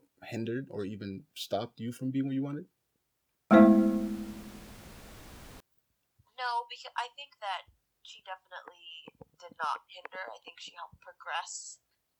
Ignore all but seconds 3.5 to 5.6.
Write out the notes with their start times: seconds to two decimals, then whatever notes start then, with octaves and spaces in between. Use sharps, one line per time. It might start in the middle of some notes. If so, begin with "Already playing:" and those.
3.51 G#3 A3 B3 E4 C5 E5